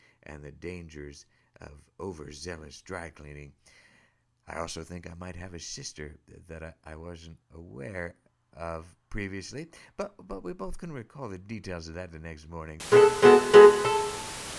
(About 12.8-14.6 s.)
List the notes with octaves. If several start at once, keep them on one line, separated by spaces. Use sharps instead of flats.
G#3 B3 F#4 A4
G#3 B3 F#4 A4
G#3 B3 F#4 A4
A4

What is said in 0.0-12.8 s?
and the dangers of overzealous dry cleaning. I also think I might have a sister that I, I wasn't aware of previously, but but we both couldn't recall the details of that the next morning,